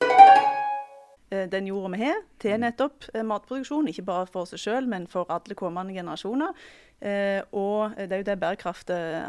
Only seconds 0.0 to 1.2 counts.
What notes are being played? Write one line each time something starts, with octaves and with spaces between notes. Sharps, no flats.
B4
F#5
G5
C#5
G#5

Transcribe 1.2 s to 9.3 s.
den jorda vi har til nettopp eh, matproduksjon. Ikke bare for seg sjøl, men for alle kommende generasjoner. Eh, og det er jo det bærekraft eh,